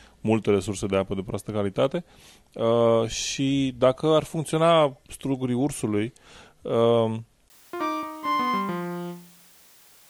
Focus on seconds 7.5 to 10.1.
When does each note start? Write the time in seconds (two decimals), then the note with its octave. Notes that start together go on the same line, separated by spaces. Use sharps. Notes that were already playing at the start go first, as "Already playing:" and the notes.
7.73 F4
7.80 D#4 D6
8.03 D#4
8.25 D4 C6
8.39 B3
8.53 G3
8.69 F3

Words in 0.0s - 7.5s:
multe resurse de apă de proastă calitate uh, și dacă ar funcționa strugurii ursului, uh,